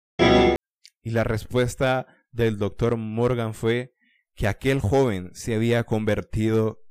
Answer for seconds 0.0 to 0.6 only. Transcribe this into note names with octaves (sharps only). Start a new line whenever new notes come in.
C#2 B2 G3 E4
D4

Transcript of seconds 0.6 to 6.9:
Y la respuesta del doctor Morgan fue que aquel joven se había convertido